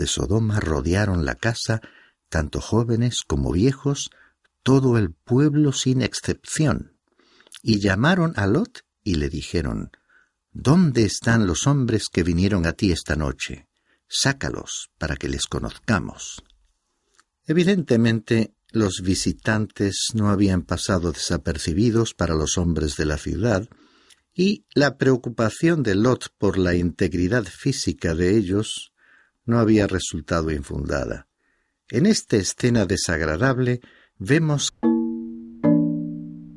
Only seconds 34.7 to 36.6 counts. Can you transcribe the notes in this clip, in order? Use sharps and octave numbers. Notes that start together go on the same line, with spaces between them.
A#3 E4 A#4
E3 A#3 D4 A#4 D5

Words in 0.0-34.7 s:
de Sodoma rodearon la casa, tanto jóvenes como viejos, todo el pueblo sin excepción, y llamaron a Lot y le dijeron, ¿Dónde están los hombres que vinieron a ti esta noche? Sácalos para que les conozcamos. Evidentemente, los visitantes no habían pasado desapercibidos para los hombres de la ciudad, y la preocupación de Lot por la integridad física de ellos no había resultado infundada. En esta escena desagradable vemos